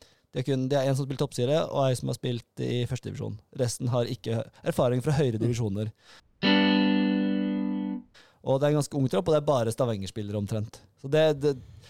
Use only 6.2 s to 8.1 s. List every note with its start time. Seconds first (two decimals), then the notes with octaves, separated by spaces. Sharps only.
6.43 G3 B3 D4